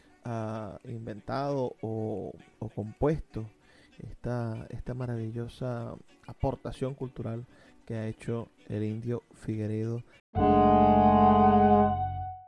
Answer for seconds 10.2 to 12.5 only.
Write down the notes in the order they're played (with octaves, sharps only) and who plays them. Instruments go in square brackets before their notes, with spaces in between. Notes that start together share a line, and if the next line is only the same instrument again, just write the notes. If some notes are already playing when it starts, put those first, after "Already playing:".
[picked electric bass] F#1 D4 [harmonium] G#3 [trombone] A3 [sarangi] F#5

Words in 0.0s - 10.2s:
uh, inventado o, compuesto, esta, esta maravillosa aportación cultural que ha hecho el indio Figueredo